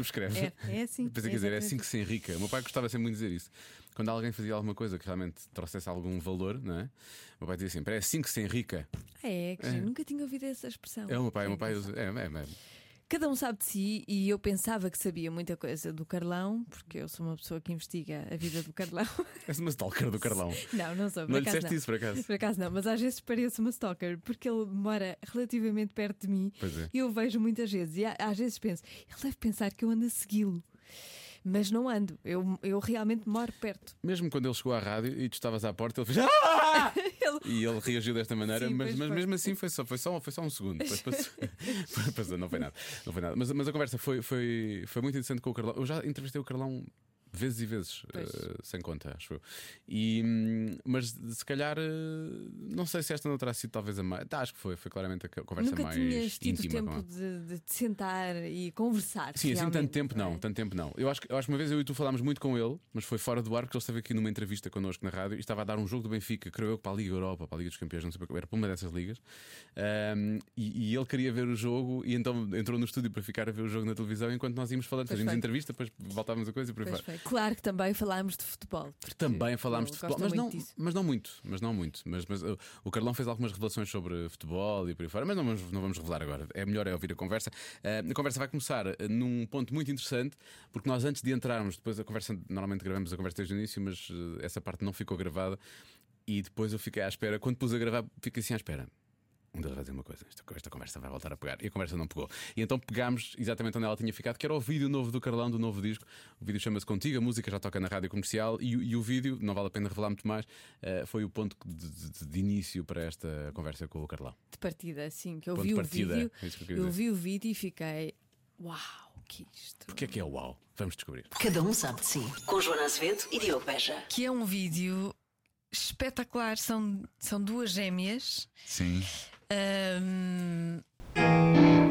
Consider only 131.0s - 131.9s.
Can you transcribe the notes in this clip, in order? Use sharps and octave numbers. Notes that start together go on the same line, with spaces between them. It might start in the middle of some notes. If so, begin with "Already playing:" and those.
D#3 E3 A#3 G#4
D4 E4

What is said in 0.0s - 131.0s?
subscreve. É, é assim, Pensei é dizer, é assim que se enrica. O meu pai gostava sempre muito de dizer isso. Quando alguém fazia alguma coisa que realmente trouxesse algum valor, não é? O meu pai dizia sempre: é assim que se enrica. Ah, é, que giro, nunca tinha ouvido essa expressão. É o meu pai, o meu pai engraçado. usa. É, é, é. Cada um sabe de si e eu pensava que sabia muita coisa do Carlão, porque eu sou uma pessoa que investiga a vida do Carlão. És uma stalker do Carlão. Não, não sou. Não lhe disseste isso, por acaso? Por acaso não, mas às vezes pareço uma stalker, porque ele mora relativamente perto de mim Pois é. e eu vejo muitas vezes. E às vezes penso, ele deve pensar que eu ando a segui-lo. Mas não ando, eu, eu realmente moro perto. Mesmo quando ele chegou à rádio e tu estavas à porta, ele fez. "Ah!" Ele- E ele reagiu desta maneira, Sim, mas, mas mesmo assim foi só, foi só, foi só um segundo. Depois. Passou, não foi nada. Não foi nada. Mas, mas a conversa foi, foi, foi muito interessante com o Carlão. Eu já entrevistei o Carlão vezes e vezes, eh, sem conta, acho eu. E, hum, mas se calhar, eh, não sei se esta não terá sido talvez a mais. Tá, acho que foi, foi claramente a conversa Nunca mais tinhas tido íntima. tempo de, de te sentar e conversar. Sim, assim tanto tempo não, é? tanto tempo não. Eu acho, que, eu acho que uma vez eu e tu falámos muito com ele, mas foi fora do ar, porque ele esteve aqui numa entrevista connosco na rádio e estava a dar um jogo do Benfica, creio eu, para a Liga Europa, para a Liga dos Campeões, não sei para era para uma dessas ligas. Ahm, e, e ele queria ver o jogo e então entrou no estúdio para ficar a ver o jogo na televisão enquanto nós íamos falando, Pois fazíamos foi. entrevista, depois voltávamos a coisa e por aí Claro que também falámos de futebol. Também falámos de futebol, mas não, disso. mas não muito, mas não muito. Mas, mas, uh, o Carlão fez algumas revelações sobre futebol e por aí fora, mas não vamos, não vamos revelar agora. É melhor é ouvir a conversa. Uh, a conversa vai começar uh, num ponto muito interessante, porque nós antes de entrarmos, depois a conversa, normalmente gravamos a conversa desde o início, mas uh, essa parte não ficou gravada. E depois eu fiquei à espera. Quando pus a gravar, fiquei assim à espera. Um deles vai dizer uma coisa, esta, esta conversa vai voltar a pegar. E a conversa não pegou. E então pegámos exatamente onde ela tinha ficado, que era o vídeo novo do Carlão, do novo disco. O vídeo chama-se Contigo, a música já toca na rádio comercial. E, o- e o vídeo, não vale a pena revelar muito mais, eh, foi o ponto de, de- de início para esta conversa com o Carlão. De partida, assim, que eu Ponto vi de o partida, vídeo. é eu eu vi o vídeo e fiquei. Uau, que isto. O que é que é o uau? Vamos descobrir. Cada um sabe de si. Com Joana Azevedo e Diogo Beja. que é um vídeo espetacular. São, são duas gêmeas Sim. Ahm,